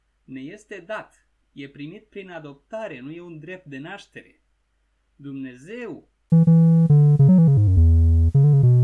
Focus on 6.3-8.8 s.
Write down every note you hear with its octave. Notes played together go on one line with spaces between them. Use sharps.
E3
E3
D3
C#3
F#3
E3
C#3
G#2
F#2
E2
C#3
D3
C#3
B2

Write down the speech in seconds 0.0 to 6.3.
ne este dat. E primit prin adoptare, nu e un drept de naștere. Dumnezeu